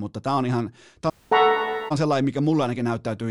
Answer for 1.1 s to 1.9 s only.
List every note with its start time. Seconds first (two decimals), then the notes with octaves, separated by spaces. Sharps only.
1.31 A4 F#5 A#5 B5 C#6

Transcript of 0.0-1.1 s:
mutta tämä on, ihan, tämä